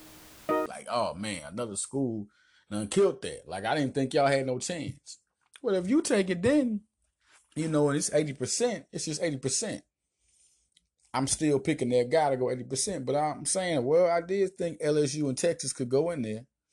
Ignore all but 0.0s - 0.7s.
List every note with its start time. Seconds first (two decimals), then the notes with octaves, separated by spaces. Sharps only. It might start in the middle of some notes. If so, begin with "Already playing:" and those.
Already playing: D#4
0.49 D#4 F#4 A#4 D#5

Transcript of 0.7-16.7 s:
Like, oh man, another school done killed that. Like I didn't think y'all had no chance. Well, if you take it, then you know, and it's 80%, it's just 80%. I'm still picking that guy to go 80%, but I'm saying, well, I did think LSU and Texas could go in there.